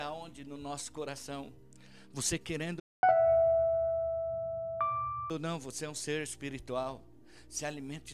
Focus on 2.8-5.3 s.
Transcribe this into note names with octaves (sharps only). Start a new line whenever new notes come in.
F#5
E5
D6